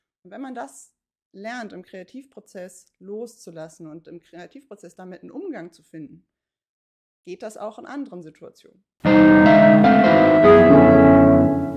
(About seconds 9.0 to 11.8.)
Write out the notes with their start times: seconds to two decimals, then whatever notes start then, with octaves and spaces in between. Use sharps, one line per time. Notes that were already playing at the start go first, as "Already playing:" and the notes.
9.05 E2 G3 D#4 C5
9.45 D3 G#3 E5 F5
9.84 A3 C4 E5 F5
10.04 E3 D#4 F#4 C5
10.44 F#2 B3 E4 G#4
10.70 D3 C#4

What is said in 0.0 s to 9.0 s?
Und wenn man das lernt, im Kreativprozess loszulassen und im Kreativprozess damit einen Umgang zu finden, geht das auch in anderen Situationen.